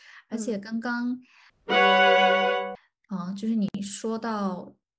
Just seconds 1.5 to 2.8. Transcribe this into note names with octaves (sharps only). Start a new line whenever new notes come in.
G3 B4 C#5 F#5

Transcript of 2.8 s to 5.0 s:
啊，就是你说到